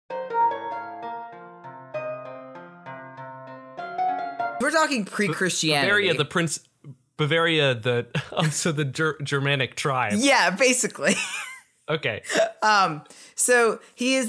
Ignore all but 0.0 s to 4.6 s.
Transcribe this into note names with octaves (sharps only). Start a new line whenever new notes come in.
F#3 C5
A#4
A2
C#5
A2 F5
A#3
F3
C3
C3 D#5
C4
F3
C3
C3
C4
F#3 F5
F#5
C#4
F5
A#2 F5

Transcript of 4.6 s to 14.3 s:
we're talking pre-Christianity. Bavaria, the prince. Bavaria, the oh, so the Ger- Germanic tribe. yeah, basically. Okay, Um, so he is